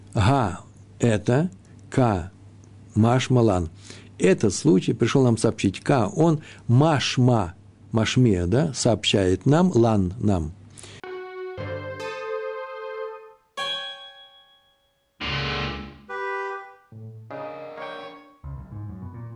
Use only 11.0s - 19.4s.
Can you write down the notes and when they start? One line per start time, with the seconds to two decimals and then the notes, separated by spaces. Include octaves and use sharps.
11.04 F#4
11.58 G2 D3 C5
12.00 A4 D#6
13.58 C#5 G5 G#5
15.21 C#2 A#2 D3
16.09 G4 B4
16.92 A2
17.31 C#3 D4 A#4 D#5
17.78 A#3 C#5 G5
18.44 C#2
18.58 B1
18.72 G#2
18.89 F#2
19.02 B2
19.14 A#2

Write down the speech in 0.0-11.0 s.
га– это ка машмалан. Этот случай пришел нам сообщить. Ка, он машма, машме, да, сообщает нам, лан нам.